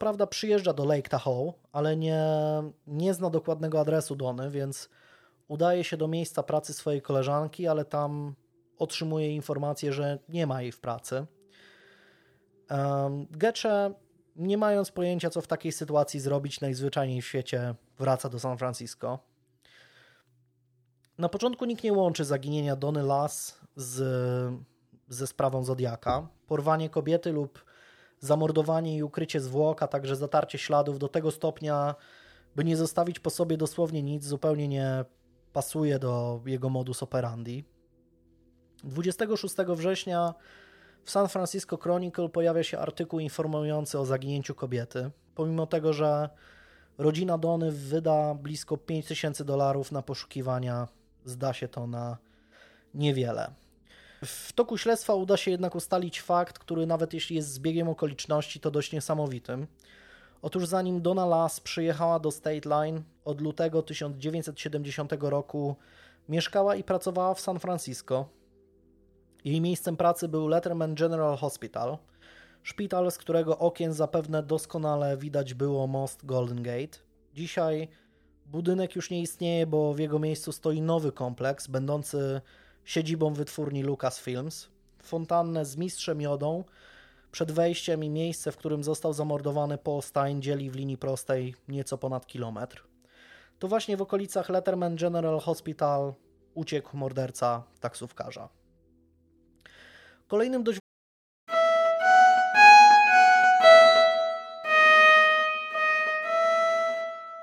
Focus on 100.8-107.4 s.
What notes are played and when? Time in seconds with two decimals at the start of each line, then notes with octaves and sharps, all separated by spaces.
101.50 E5
102.02 F#5
102.55 G#5
103.09 F#5
103.61 E5
104.67 D#5
105.72 D#5
106.25 E5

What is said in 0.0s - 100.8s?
prawda przyjeżdża do Lake Tahoe, ale nie, nie zna dokładnego adresu Dony, więc udaje się do miejsca pracy swojej koleżanki, ale tam otrzymuje informację, że nie ma jej w pracy. Gecze, nie mając pojęcia, co w takiej sytuacji zrobić, najzwyczajniej w świecie wraca do San Francisco. Na początku nikt nie łączy zaginienia Dony Las z, ze sprawą Zodiaka. Porwanie kobiety lub zamordowanie i ukrycie zwłok, a także zatarcie śladów do tego stopnia, by nie zostawić po sobie dosłownie nic, zupełnie nie pasuje do jego modus operandi. 26 września w San Francisco Chronicle pojawia się artykuł informujący o zaginięciu kobiety. Pomimo tego, że rodzina Dony wyda blisko 5000 dolarów na poszukiwania, zda się to na niewiele. W toku śledztwa uda się jednak ustalić fakt, który nawet jeśli jest zbiegiem okoliczności, to dość niesamowitym. Otóż zanim Donna Lass przyjechała do State Line od lutego 1970 roku, mieszkała i pracowała w San Francisco. Jej miejscem pracy był Letterman General Hospital, szpital, z którego okien zapewne doskonale widać było most Golden Gate. Dzisiaj budynek już nie istnieje, bo w jego miejscu stoi nowy kompleks, będący siedzibą wytwórni Lucasfilms. Fontannę z mistrzem jodą, przed wejściem i miejsce, w którym został zamordowany Paul Stein dzieli w linii prostej nieco ponad kilometr. To właśnie w okolicach Letterman General Hospital uciekł morderca taksówkarza. Kolejnym dość